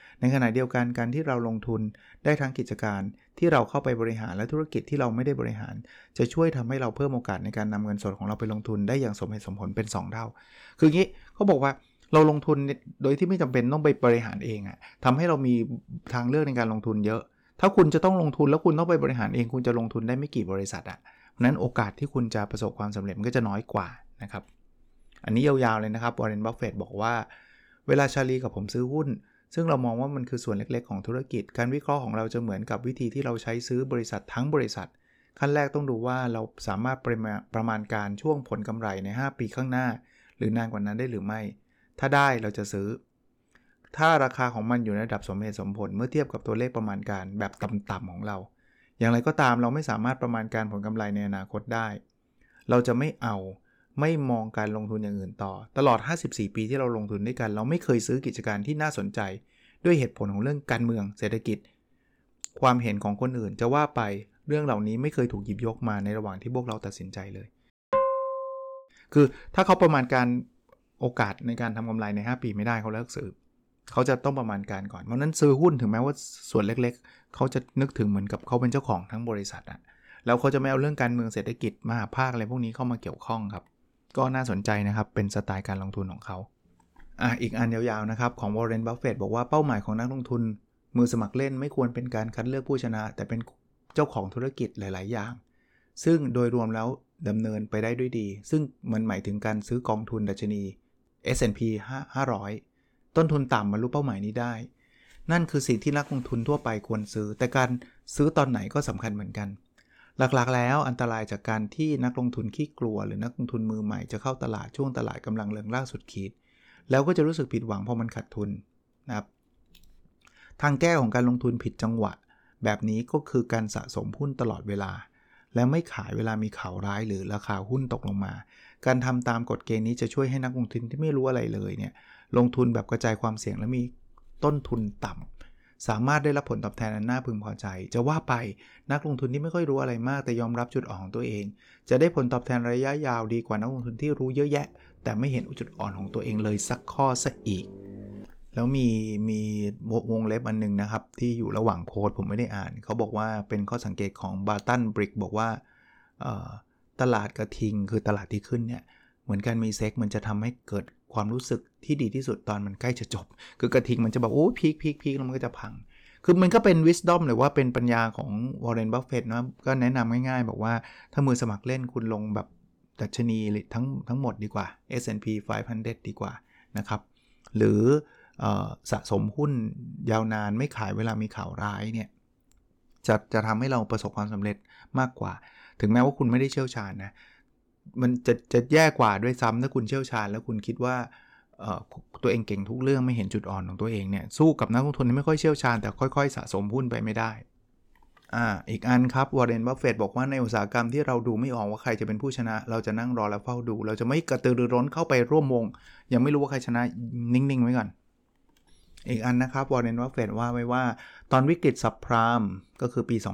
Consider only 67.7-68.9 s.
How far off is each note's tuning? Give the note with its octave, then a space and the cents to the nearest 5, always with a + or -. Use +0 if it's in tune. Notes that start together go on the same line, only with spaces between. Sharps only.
C5 +40 C6 +0